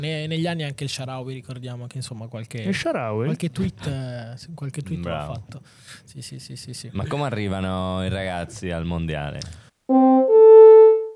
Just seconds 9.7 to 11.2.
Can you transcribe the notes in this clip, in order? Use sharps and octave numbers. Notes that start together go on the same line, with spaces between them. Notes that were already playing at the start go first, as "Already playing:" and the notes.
C4
A4